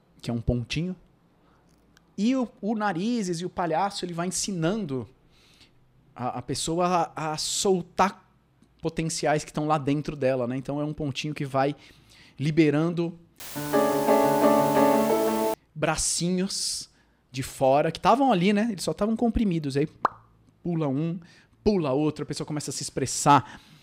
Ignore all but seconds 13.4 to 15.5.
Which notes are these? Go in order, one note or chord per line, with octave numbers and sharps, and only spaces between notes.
D3
A3 C#4 G#4 D5
D3
A3 C#4 G#4 D5
D3
A3 C#4 G#4 D5
D3
A3 C#4 G#4 D5
A3
E4 A4
A3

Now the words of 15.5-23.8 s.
bracinhos de fora, que estavam ali, né? Eles só estavam comprimidos. Aí pula um, pula outro, a pessoa começa a se expressar